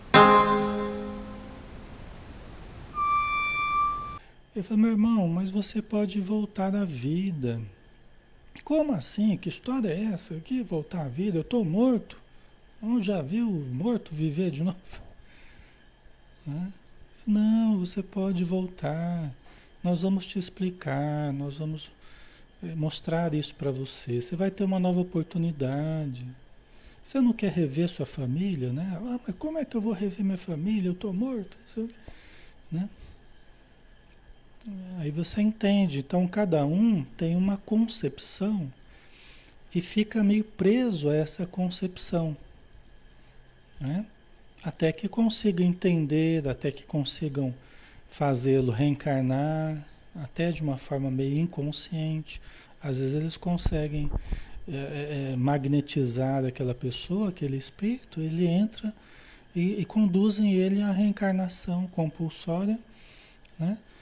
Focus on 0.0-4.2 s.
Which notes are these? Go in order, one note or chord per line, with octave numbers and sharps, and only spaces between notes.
G#3 C4
D6